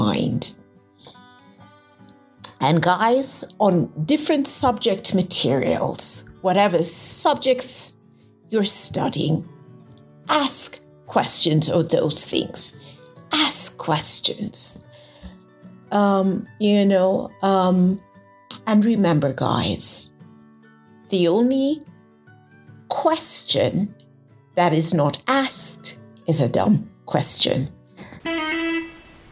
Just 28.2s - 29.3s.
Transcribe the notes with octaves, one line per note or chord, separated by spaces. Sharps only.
E4
D#4
E4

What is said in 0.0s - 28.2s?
mind. And guys, on different subject materials, whatever subjects you're studying, ask questions on those things. Ask questions. Um, you know, um, and remember, guys, the only question that is not asked is a dumb question.